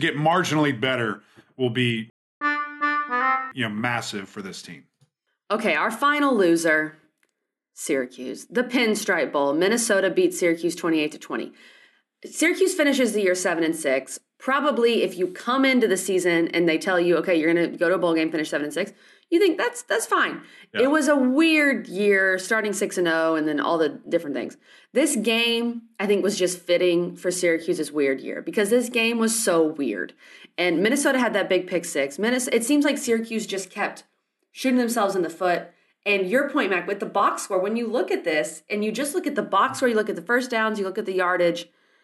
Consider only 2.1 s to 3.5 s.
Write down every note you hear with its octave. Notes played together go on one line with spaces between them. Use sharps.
D4
D4
B3
C4